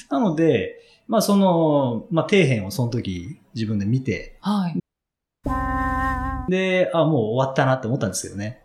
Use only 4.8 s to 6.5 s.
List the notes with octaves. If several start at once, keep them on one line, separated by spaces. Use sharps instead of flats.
F#1 C2 C4 C#4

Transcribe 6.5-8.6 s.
で、あ、もう終わったなって思ったんですけどね。